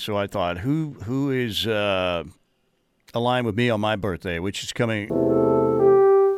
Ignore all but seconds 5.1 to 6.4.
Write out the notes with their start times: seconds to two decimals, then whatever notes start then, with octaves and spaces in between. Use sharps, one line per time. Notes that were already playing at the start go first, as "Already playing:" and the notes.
Already playing: E2 C3 E3 A3
5.28 A4
5.79 G4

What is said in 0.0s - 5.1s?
So I thought, who who is uh, aligned with me on my birthday, which is coming?